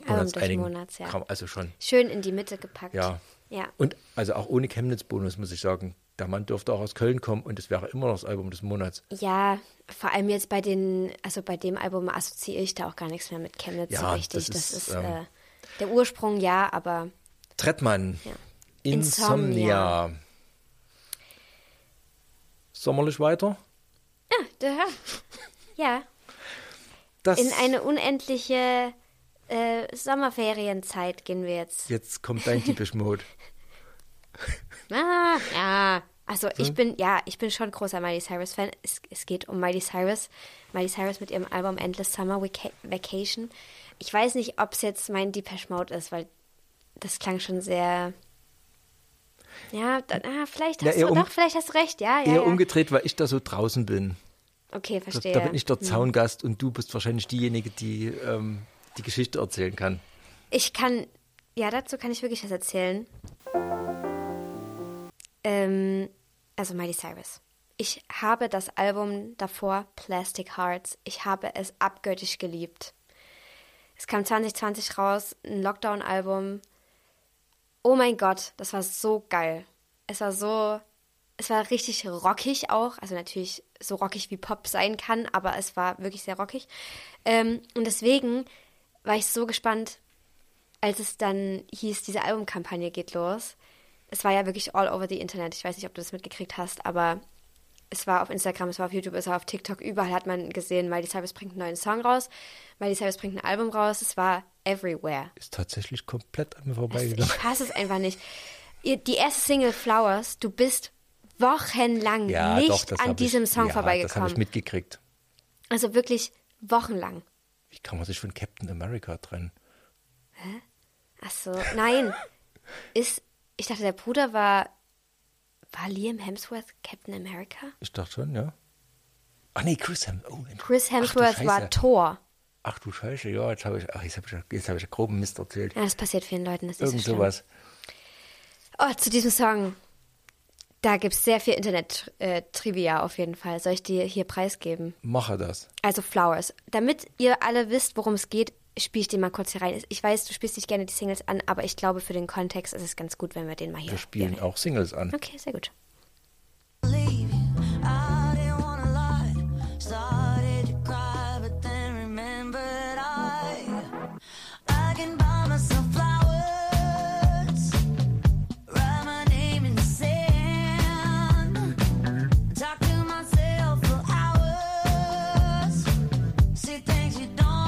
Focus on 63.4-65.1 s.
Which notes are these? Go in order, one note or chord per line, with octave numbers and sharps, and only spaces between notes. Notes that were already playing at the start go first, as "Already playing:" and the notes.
C5
F2 F4 A4
F4 A4
F3
C4 F4
F2 D4 G4
F3
A2
F3